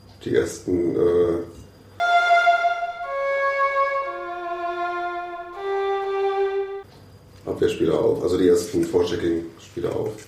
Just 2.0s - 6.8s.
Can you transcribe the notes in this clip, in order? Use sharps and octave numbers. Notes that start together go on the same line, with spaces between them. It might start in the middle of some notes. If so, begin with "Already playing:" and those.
Already playing: F5
C#5
F4
G4
G4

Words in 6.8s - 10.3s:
Abwehrspieler auf, also die ersten Vorchecking-Spieler auf.